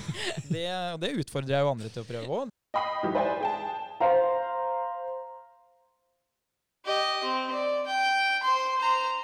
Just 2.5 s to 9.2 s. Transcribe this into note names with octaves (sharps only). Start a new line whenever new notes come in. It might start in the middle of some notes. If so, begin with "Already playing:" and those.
D#5 G5 B5 D#6 C7
G#2 E3 F#3 G4
B4 C5 D5 E5 G5 G#5
G#4 G5 A5
C5 F5 A#5
G4 D#5
C4
D5
G5
C5 C6
C5 A#5